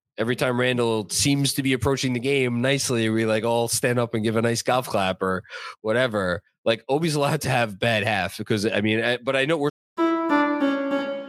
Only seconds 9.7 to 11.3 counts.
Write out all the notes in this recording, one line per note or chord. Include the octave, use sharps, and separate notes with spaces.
E4
D4
C#4
C#4